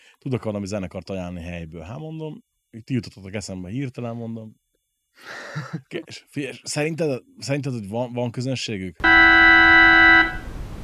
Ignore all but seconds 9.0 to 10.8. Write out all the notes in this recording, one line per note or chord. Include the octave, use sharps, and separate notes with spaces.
E4 F#5 G5 B5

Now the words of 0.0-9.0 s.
tudok valami zenekart ajánlani helyből. Hát mondom, ti jutottatok eszembe hirtelen, mondom, és figyelj, szerinted, szerinted, hogy van, van közönségük?